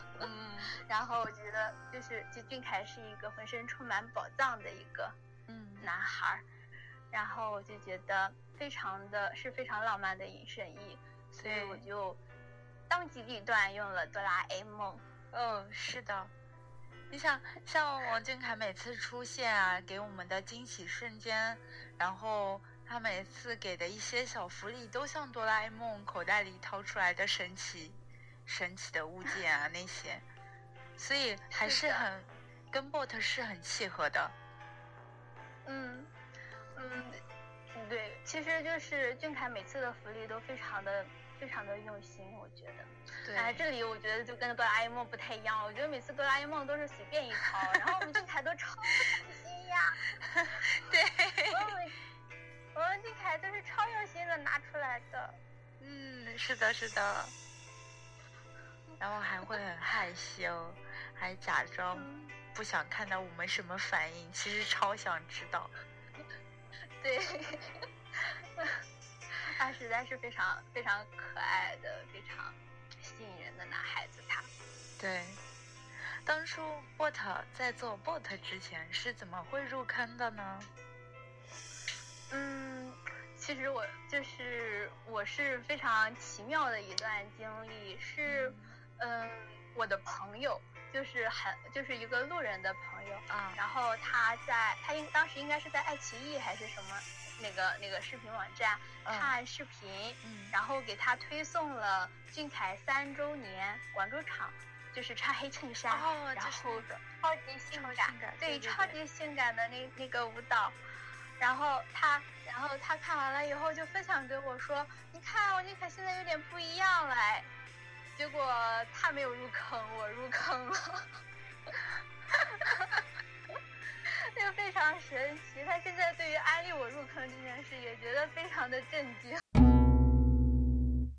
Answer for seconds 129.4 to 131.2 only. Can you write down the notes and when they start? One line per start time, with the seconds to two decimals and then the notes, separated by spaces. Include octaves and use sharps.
129.55 C2 B2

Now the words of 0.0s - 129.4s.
嗯然后我觉得就是就俊凯是一个浑身充满宝藏的一个嗯男孩儿，然后我就觉得非常的是非常浪漫的引申义，所以我就 当机立断用了哆啦 A 梦。哦，是的。你想，像王俊凯每次出现啊，给我们的惊喜瞬间，然后他每次给的一些小福利，都像哆啦 A 梦口袋里掏出来的神奇、神奇的物件啊那些，所以还是很 跟 bot 是很契合的。嗯嗯，对，其实就是俊凯每次的福利都非常的非常的用心，我觉得。对，哎，这里我觉得就跟哆啦 A 梦不太一样，我觉得每次哆啦 A 梦都是随便一掏，然后我们俊凯都超用心呀。对，我们我们俊凯都是超用心的拿出来的。嗯，是的，是的。然后还会很害羞，还假装嗯，不想看到我们什么反应，其实超想知道。对。他实在是非常非常可爱的，非常吸引人的男孩子。他，对，当初 bot 在做 bot 之前是怎么会入坑的呢？嗯，其实我就是我是非常奇妙的一段经历，是嗯，我的朋友就是很就是一个路人的朋友啊，然后他在他应当时应该是在爱奇艺还是什么那个那个视频网站看视频，嗯，然后给他推送了俊凯三周年广州场，就是穿黑衬衫，哦，然后超级性感，对，超级性感的那那个舞蹈。然后他，然后他看完了以后就分享给我说：“你看，王俊凯现在有点不一样了。”结果他没有入坑，我入坑了，那个非常神奇。他现在对于安利我入坑这件事也觉得非常的震惊。